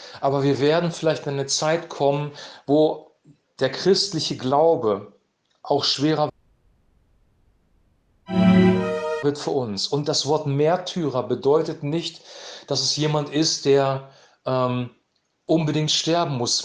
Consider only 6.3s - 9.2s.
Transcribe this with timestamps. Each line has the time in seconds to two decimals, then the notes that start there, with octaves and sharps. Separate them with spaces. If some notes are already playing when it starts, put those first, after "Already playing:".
8.25 F2 A2 F#3 E5 G5 B5
8.71 A#4 D#5